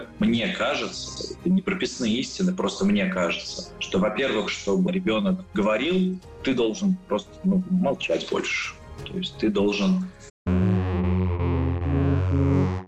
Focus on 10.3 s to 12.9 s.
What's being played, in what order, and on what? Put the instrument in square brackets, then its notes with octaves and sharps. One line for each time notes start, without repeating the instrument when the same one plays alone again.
[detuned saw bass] F2 [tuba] F#3
[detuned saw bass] G#2
F#2
[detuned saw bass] F2 [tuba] F#3
[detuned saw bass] F2
F#2
F2
[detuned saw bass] F2 [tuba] C3
[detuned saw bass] E2
F2
F2
[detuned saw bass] E2 [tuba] C#3
[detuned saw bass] F2
F#2
[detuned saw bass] F2 [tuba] C#3
[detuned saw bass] F#2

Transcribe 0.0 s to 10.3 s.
мне кажется, это не прописные истины, просто мне кажется, что, во-первых, чтобы ребенок говорил, ты должен просто ну, молчать больше. То есть ты должен